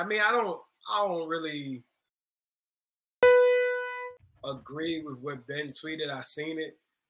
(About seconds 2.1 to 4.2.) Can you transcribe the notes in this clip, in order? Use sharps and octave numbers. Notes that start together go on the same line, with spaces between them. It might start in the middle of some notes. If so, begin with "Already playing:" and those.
B4